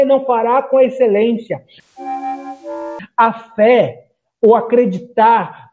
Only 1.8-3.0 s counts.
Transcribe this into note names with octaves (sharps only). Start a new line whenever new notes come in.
C#4 F4 C#5 G5
E4 A#4 D5 A5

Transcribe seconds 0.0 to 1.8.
não fará com excelência.